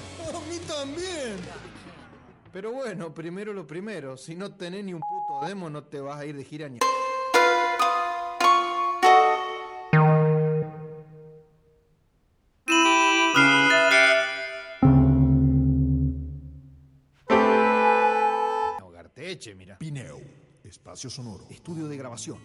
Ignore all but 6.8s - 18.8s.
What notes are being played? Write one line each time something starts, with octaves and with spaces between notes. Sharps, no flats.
C5
F4 B4 F5
F4 D#6
F4 C#6
F#4 A4 D#5
D#3
C4 E4 D#7 E7 F#7
G4
C#3 B4 D#6 F6 C7
E5 A6
G4 E5 F#6 C7 C#7
D2 C#3 C4
A3 C4 G4 A4 B4 G#5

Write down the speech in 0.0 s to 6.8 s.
A mí también. Pero bueno, primero lo primero. Si no tenés ni un puto demo, no te vas a ir de gira ni